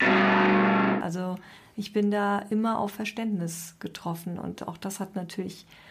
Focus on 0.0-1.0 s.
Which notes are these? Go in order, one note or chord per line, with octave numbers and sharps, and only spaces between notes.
G2 B2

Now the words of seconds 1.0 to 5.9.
Also ich bin da immer auf Verständnis getroffen und auch das hat natürlich